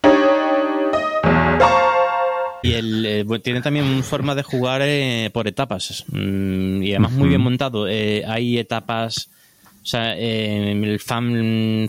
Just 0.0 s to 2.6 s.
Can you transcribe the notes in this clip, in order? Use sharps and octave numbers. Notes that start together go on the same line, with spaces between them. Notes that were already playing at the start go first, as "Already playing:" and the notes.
D4 D#4 G4 C#5
D#5
B1 E2
C5 F5 A5 A#5 C#6